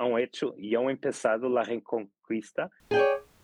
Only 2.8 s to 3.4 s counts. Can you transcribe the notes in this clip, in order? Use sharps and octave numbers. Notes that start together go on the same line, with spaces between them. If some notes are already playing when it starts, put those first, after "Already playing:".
G#4 C#5 D5 G5